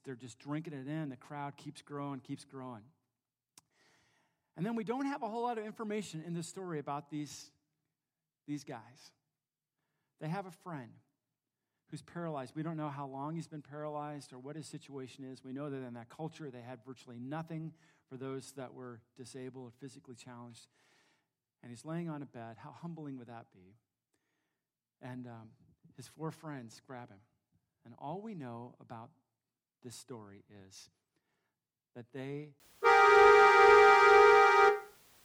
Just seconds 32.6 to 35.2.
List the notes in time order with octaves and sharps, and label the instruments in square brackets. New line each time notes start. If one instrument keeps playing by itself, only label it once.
[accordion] G4 G#4 A#4